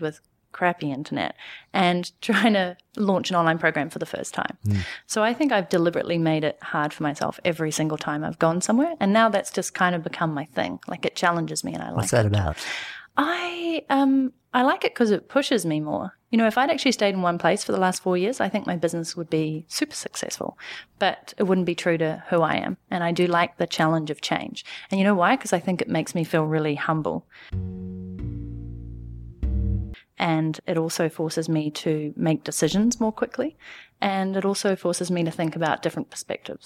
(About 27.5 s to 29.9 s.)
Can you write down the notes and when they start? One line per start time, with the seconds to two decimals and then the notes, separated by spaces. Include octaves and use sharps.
27.52 F#2
28.19 A#1
29.43 C2 G#2